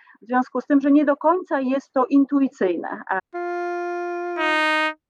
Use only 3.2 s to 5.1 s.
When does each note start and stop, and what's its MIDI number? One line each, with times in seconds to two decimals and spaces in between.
3.34 4.62 65
4.38 4.88 63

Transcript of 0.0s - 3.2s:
w związku z tym, że nie do końca jest to intuicyjne,